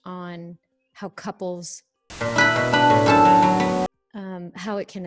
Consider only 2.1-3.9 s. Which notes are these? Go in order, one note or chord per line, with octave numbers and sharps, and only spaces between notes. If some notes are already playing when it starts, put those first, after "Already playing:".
A#2
E4 B4 B5
B2
D4 B4 B5
A2
F#2 A4 A5
F#3
F#3
B3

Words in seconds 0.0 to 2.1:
on how couples